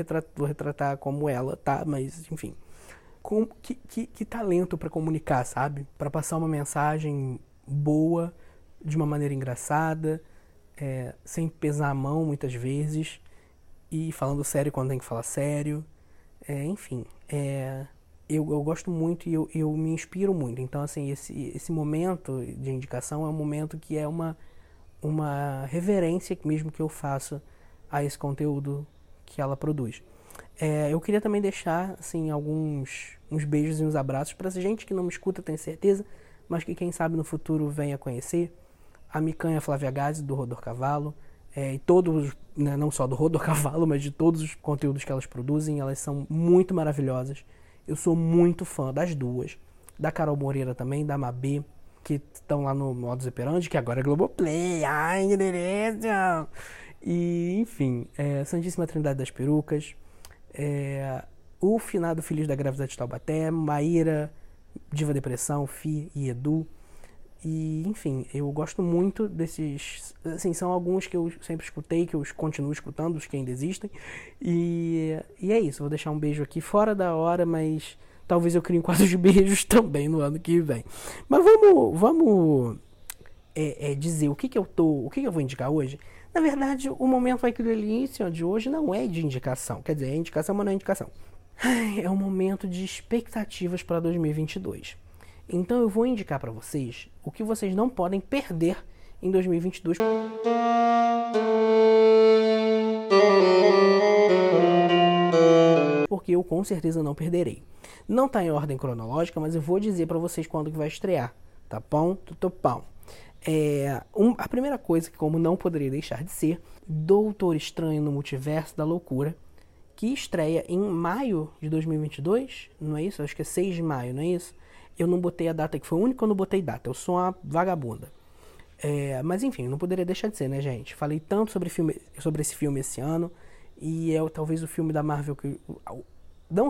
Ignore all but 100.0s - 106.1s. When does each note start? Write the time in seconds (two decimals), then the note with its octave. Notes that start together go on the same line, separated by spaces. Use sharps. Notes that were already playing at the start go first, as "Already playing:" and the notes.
Already playing: A3
100.45 A#3
101.35 A3
103.11 G3
103.19 G#3
103.29 G3
103.41 F#3
103.63 G#3
103.70 G3
104.00 G#3
104.29 F#3
104.52 E3
104.59 F3
104.89 F3
105.32 E3
105.76 D3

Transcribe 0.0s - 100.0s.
retratar, vou retratar como ela, tá? Mas, enfim. Com, que, que, que talento para comunicar, sabe? Para passar uma mensagem boa, de uma maneira engraçada, é, sem pesar a mão muitas vezes, e falando sério quando tem que falar sério. É, enfim, é, eu, eu, gosto muito e eu, eu, me inspiro muito. Então, assim, esse, esse momento de indicação é um momento que é uma, uma reverência mesmo que eu faço a esse conteúdo que ela produz. É, eu queria também deixar assim alguns uns beijos e uns abraços para gente que não me escuta, tenho certeza, mas que quem sabe no futuro venha conhecer. A Micanha Flávia Gazzi, do Rodor Cavalo, é, e todos, né, não só do Rodo Cavalo, mas de todos os conteúdos que elas produzem, elas são muito maravilhosas. Eu sou muito fã das duas. Da Carol Moreira também, da Mabê, que estão lá no Modus Operandi, que agora é Globoplay. Ai, que delícia! E, enfim, é, Santíssima Trindade das Perucas, é, o finado Filhos da Grávida de Taubaté, Maíra, Diva Depressão, Fi e Edu. E, enfim, eu gosto muito desses. Assim, são alguns que eu sempre escutei, que eu continuo escutando, os que ainda existem. E, e é isso, vou deixar um beijo aqui fora da hora, mas talvez eu crie um quadro de beijos também no ano que vem. Mas vamos, vamos é, é, dizer o que, que eu tô. O que, que eu vou indicar hoje. Na verdade, o momento delícia de hoje não é de indicação. Quer dizer, é indicação, mas não é indicação. É um momento de expectativas para 2022. Então eu vou indicar para vocês o que vocês não podem perder em 2022,